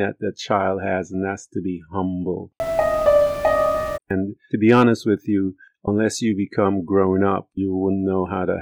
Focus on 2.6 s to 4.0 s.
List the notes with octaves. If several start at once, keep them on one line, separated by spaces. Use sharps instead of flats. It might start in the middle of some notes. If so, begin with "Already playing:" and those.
Already playing: E5
D#5
D5
D#5